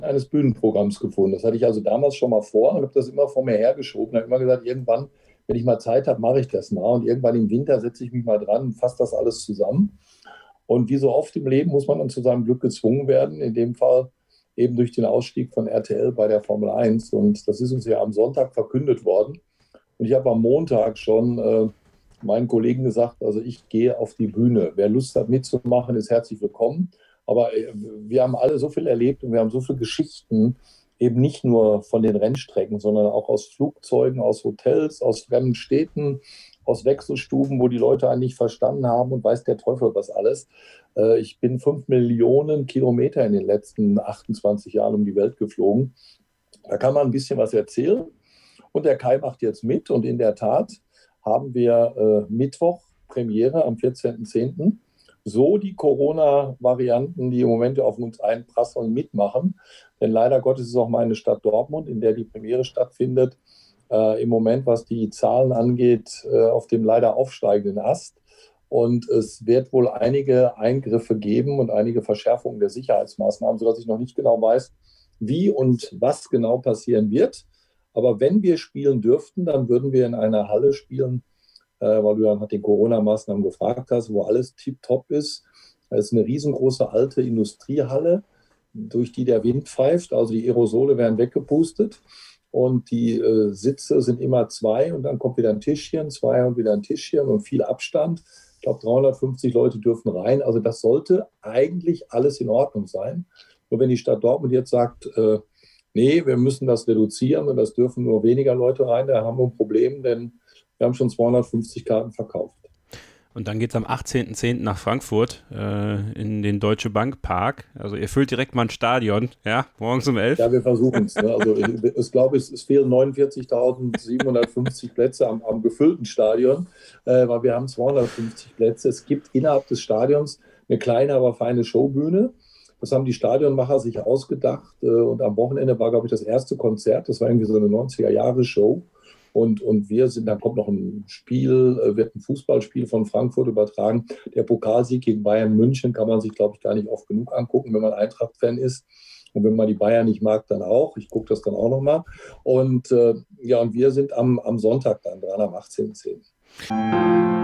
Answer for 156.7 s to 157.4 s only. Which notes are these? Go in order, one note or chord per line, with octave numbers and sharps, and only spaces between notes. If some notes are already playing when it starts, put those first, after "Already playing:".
Already playing: A2 G5
F3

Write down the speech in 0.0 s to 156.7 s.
eines Bühnenprogramms gefunden. Das hatte ich also damals schon mal vor und habe das immer vor mir hergeschoben. Habe immer gesagt, irgendwann wenn ich mal Zeit habe, mache ich das mal. Und irgendwann im Winter setze ich mich mal dran und fasse das alles zusammen. Und wie so oft im Leben muss man dann zu seinem Glück gezwungen werden. In dem Fall eben durch den Ausstieg von RTL bei der Formel 1. Und das ist uns ja am Sonntag verkündet worden. Und ich habe am Montag schon äh, meinen Kollegen gesagt, also ich gehe auf die Bühne. Wer Lust hat mitzumachen, ist herzlich willkommen. Aber äh, wir haben alle so viel erlebt und wir haben so viele Geschichten, eben nicht nur von den Rennstrecken, sondern auch aus Flugzeugen, aus Hotels, aus fremden Städten, aus Wechselstuben, wo die Leute eigentlich verstanden haben und weiß der Teufel was alles. Äh, ich bin fünf Millionen Kilometer in den letzten 28 Jahren um die Welt geflogen. Da kann man ein bisschen was erzählen. Und der Kai macht jetzt mit. Und in der Tat haben wir äh, Mittwoch Premiere am 14.10 so die Corona-Varianten, die im Moment auf uns einprasseln, mitmachen. Denn leider Gottes ist auch meine Stadt Dortmund, in der die Premiere stattfindet, äh, im Moment, was die Zahlen angeht, äh, auf dem leider aufsteigenden Ast. Und es wird wohl einige Eingriffe geben und einige Verschärfungen der Sicherheitsmaßnahmen, sodass ich noch nicht genau weiß, wie und was genau passieren wird. Aber wenn wir spielen dürften, dann würden wir in einer Halle spielen, weil du ja nach den Corona-Maßnahmen gefragt hast, wo alles tiptop ist. Es ist eine riesengroße alte Industriehalle, durch die der Wind pfeift. Also die Aerosole werden weggepustet und die äh, Sitze sind immer zwei und dann kommt wieder ein Tischchen, zwei und wieder ein Tischchen und viel Abstand. Ich glaube, 350 Leute dürfen rein. Also das sollte eigentlich alles in Ordnung sein. Nur wenn die Stadt Dortmund jetzt sagt, äh, nee, wir müssen das reduzieren und das dürfen nur weniger Leute rein, da haben wir ein Problem, denn wir haben schon 250 Karten verkauft. Und dann geht es am 18.10. nach Frankfurt äh, in den Deutsche Bank Park. Also ihr füllt direkt mal ein Stadion, ja, morgens um 11. Ja, wir versuchen es. Ne? Also ich, ich glaube, es, es fehlen 49.750 Plätze am, am, gefüllten Stadion, äh, weil wir haben 250 Plätze. Es gibt innerhalb des Stadions eine kleine, aber feine Showbühne. Das haben die Stadionmacher sich ausgedacht. Äh, und am Wochenende war, glaube ich, das erste Konzert. Das war irgendwie so eine 90er-Jahre-Show. Und, und wir sind, dann kommt noch ein Spiel, äh, wird ein Fußballspiel von Frankfurt übertragen. Der Pokalsieg gegen Bayern München kann man sich, glaube ich, gar nicht oft genug angucken, wenn man Eintracht-Fan ist. Und wenn man die Bayern nicht mag, dann auch. Ich gucke das dann auch nochmal. Und äh, ja, und wir sind am, am Sonntag dann dran, am 18.10.